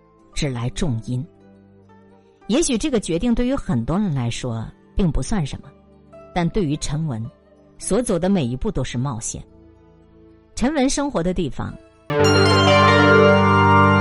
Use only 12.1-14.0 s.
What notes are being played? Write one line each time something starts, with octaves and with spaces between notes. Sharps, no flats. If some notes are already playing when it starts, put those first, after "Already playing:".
Already playing: D3
G2
F6
G2
C6
G2
D3 D5
D3 A#4
D3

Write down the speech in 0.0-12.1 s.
只来种因。也许这个决定对于很多人来说并不算什么，但对于陈文，所走的每一步都是冒险。陈文生活的地方，